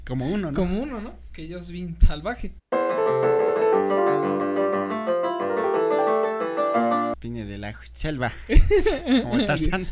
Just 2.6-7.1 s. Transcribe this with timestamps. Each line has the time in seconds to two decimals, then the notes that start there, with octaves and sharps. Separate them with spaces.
2.72 E2 C5
2.90 E3
2.98 A4
3.06 C3
3.23 E2 A4
3.39 E2
3.48 A4
3.56 E3
3.61 A4
3.72 G2 G4
3.90 G3
3.97 F4
4.06 D3
4.23 G2
4.40 G2
4.56 G3
4.73 G2
4.90 A3
5.07 F3
5.23 E4 F4
5.40 G2
5.49 A#4
5.57 A3
5.64 G4
5.74 E3 A4
5.91 D4
5.99 G5
6.07 A3
6.23 A4
6.40 E3
6.57 D4
6.74 A#2 F5
6.91 D4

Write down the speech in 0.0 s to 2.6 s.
Como uno, ¿no? Como uno, ¿no? Que yo soy bien salvaje.